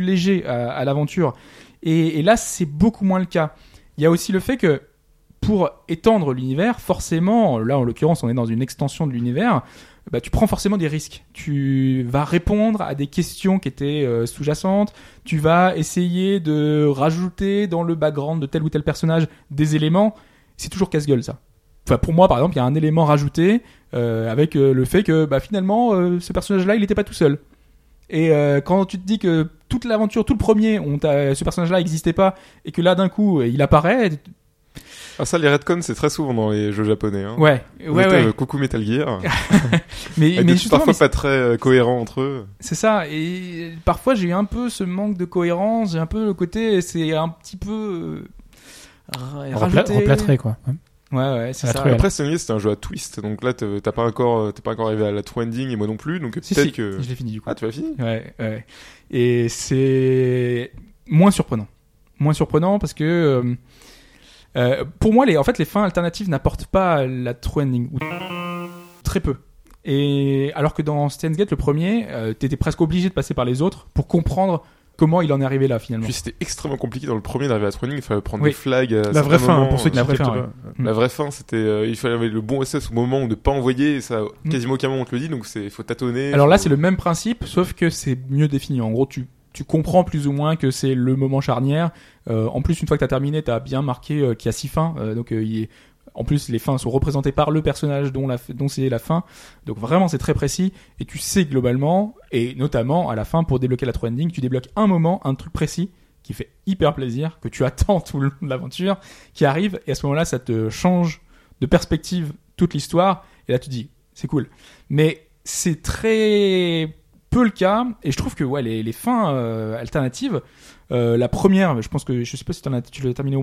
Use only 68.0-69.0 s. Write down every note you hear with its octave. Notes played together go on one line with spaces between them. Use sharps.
D#3
F3
F#3
F3